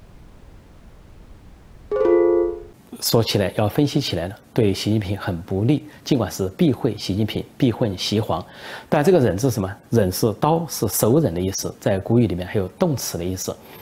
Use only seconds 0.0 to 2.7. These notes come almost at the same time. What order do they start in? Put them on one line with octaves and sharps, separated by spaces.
G#4 C5 A4 F4